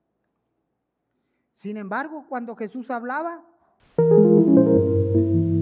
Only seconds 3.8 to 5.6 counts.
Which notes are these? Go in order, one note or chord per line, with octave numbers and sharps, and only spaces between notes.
E3 A#4
G#4
G#3
F4
F3 E4
C#4
A#2 C5
A#4
G2
G2
A#3 E4
E3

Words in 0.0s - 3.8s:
Sin embargo, cuando Jesús hablaba,